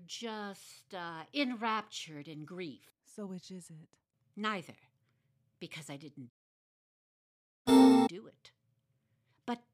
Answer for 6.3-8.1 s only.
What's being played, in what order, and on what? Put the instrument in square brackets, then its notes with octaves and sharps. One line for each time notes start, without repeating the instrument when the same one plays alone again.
[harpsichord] C3 A#3 A4 [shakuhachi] C4